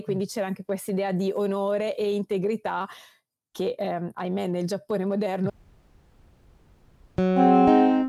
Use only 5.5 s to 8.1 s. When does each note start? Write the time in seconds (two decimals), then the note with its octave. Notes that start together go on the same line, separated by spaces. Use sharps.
7.18 F#3
7.36 C4 G#4 F#5
7.67 G#3 D#4